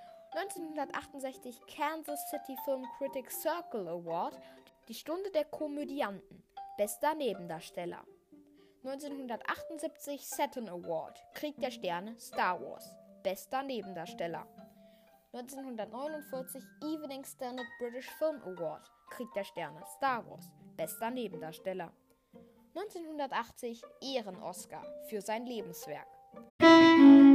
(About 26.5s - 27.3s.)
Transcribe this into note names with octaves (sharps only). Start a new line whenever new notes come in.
E4
C#4